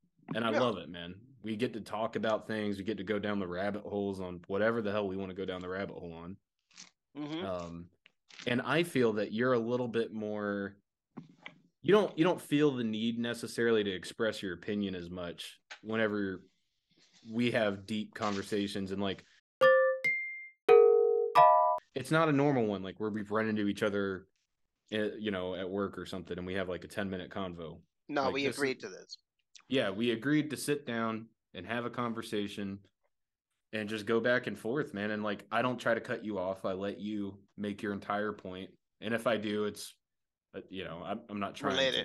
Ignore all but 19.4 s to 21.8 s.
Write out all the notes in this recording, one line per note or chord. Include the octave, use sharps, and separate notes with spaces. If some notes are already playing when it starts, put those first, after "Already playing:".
C5 D6 A6
C7
G#4 A#4 F#5
D#5 F5 A5 B5 D6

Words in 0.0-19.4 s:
And I Yeah. love it, man. We get to talk about things. We get to go down the rabbit holes on whatever the hell we want to go down the rabbit hole on. hmm Um, and I feel that you're a little bit more. You don't you don't feel the need necessarily to express your opinion as much whenever we have deep conversations and like